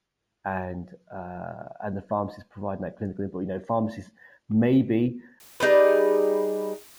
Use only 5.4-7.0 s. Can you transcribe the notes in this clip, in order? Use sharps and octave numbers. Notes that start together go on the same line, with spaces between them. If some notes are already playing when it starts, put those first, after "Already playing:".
G3 D#4 G#4 B4